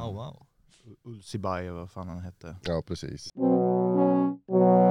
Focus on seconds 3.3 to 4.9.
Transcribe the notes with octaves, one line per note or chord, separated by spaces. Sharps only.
B2 F#3 C4
C#4
B2 F#3